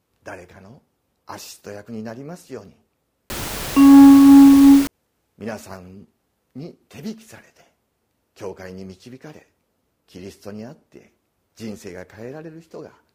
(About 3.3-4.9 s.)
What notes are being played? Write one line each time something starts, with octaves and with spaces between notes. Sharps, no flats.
C#4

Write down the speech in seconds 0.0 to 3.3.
誰かのアシスト役になりますように